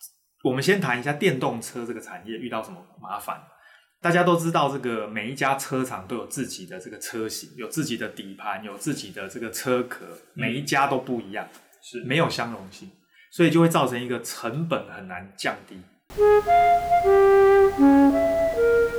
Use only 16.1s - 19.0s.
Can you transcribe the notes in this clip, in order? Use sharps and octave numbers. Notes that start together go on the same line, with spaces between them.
G#4
F5
F5
G4
C#4
E5
A#4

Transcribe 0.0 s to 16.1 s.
我们先谈一下电动车这个产业遇到什么麻烦。大家都知道，这个每一家车厂都有自己的这个车型，有自己的底盘，有自己的这个车壳，每一家都不一样，是没有相容性。所以就会造成一个成本很难降低。